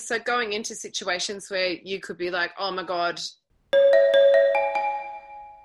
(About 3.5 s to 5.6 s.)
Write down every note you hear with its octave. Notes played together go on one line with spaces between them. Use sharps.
C#5
E5
C#5
E5
G#5
G#5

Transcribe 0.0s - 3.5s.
So going into situations where you could be like, oh my God,